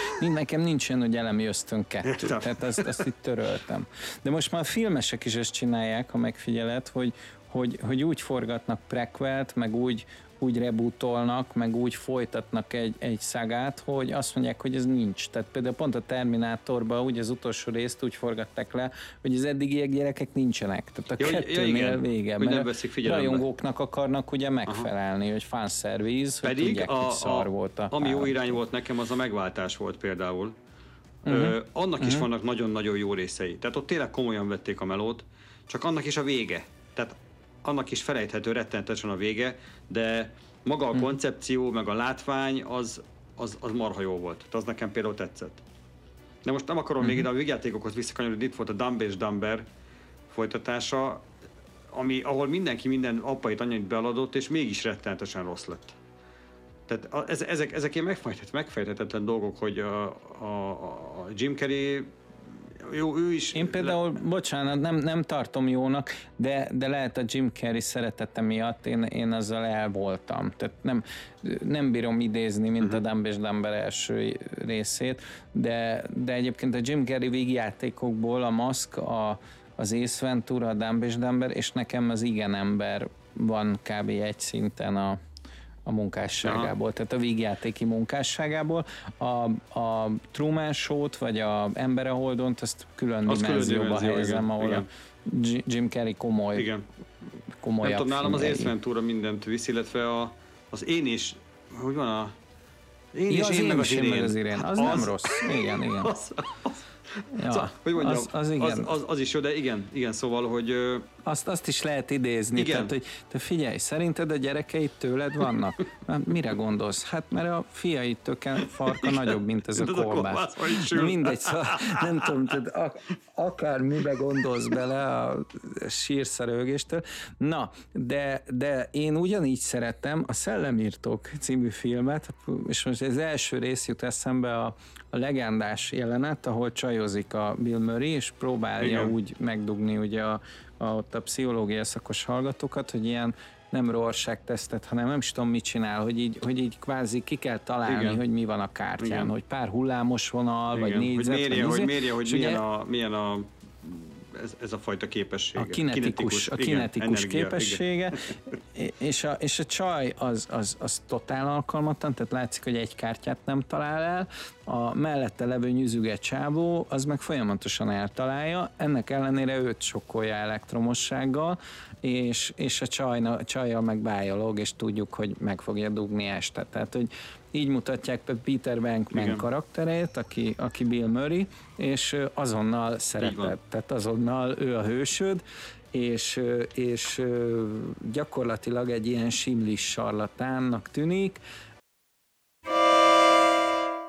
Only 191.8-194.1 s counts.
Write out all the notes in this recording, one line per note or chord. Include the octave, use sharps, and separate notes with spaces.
E4 C5 D5 D#5 F5